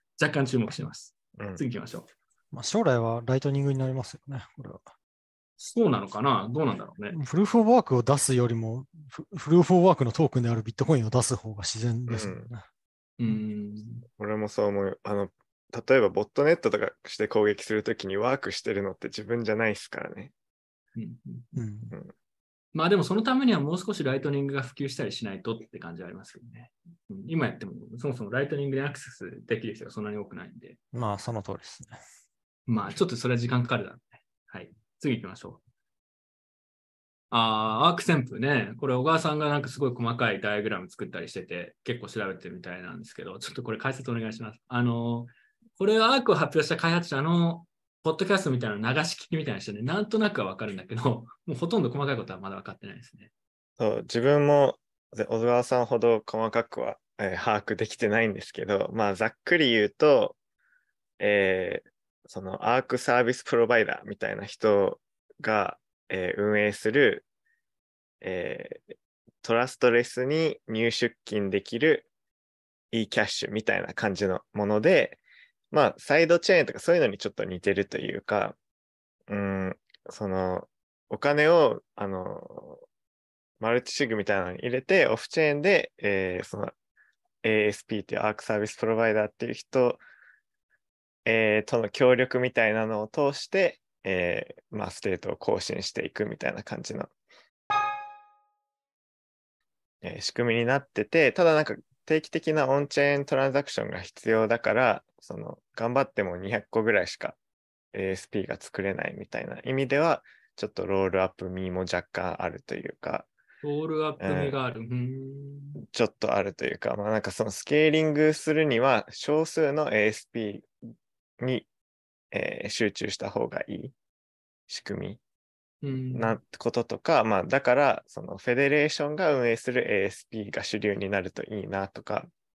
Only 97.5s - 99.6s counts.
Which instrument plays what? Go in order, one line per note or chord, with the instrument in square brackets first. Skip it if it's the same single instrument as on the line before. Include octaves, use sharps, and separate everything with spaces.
[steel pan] G#5 D#6